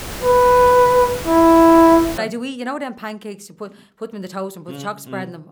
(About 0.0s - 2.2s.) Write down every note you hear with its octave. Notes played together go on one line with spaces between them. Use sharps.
B4
E4